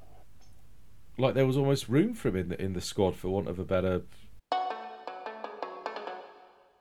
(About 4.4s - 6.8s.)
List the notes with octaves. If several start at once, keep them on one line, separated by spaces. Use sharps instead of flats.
F#4
A3
F#3
A3
G#3
F#3
A3
G#3
F#3